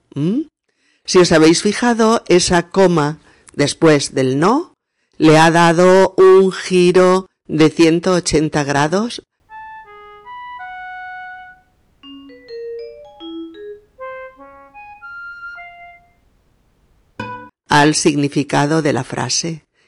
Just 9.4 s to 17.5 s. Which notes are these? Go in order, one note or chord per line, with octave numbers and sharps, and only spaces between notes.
A5
G#4
B5
F#5
C#4
B4
A#4
D5
G#5
E4
G#4
C5
C#4
G#5
F6
F5
B4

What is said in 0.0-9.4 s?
¿Mm? Si os habéis fijado, esa coma después del no le ha dado un giro de 180 grados